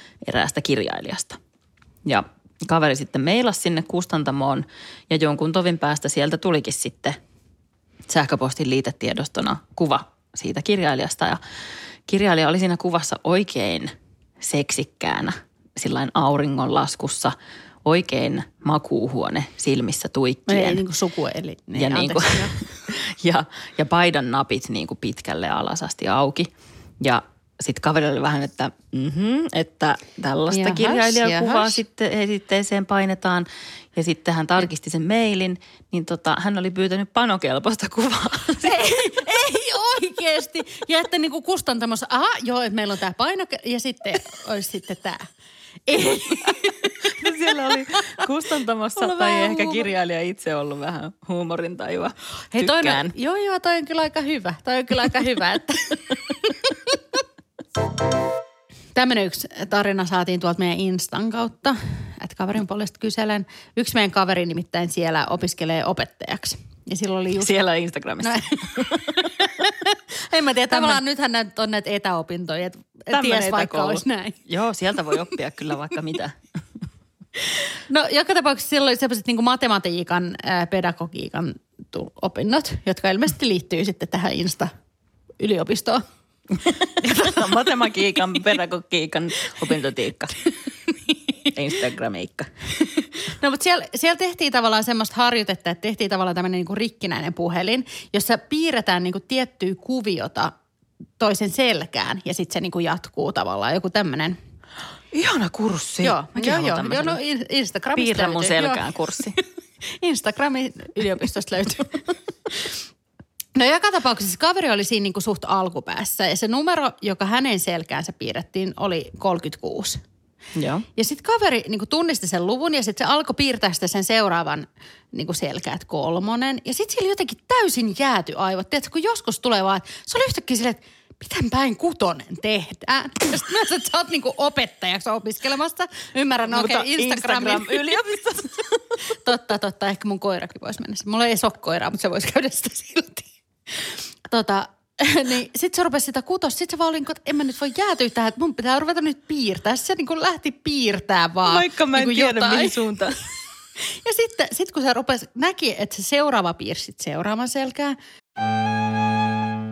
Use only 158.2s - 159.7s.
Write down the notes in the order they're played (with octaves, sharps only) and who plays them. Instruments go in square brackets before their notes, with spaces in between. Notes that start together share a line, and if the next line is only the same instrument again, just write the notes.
[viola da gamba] A2 [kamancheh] G5
[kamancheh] G#5
G#5